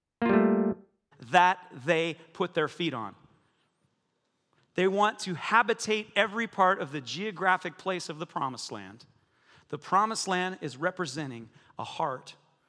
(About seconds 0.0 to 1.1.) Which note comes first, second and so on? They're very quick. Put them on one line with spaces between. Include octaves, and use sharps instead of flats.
A#3 F4 G3 A3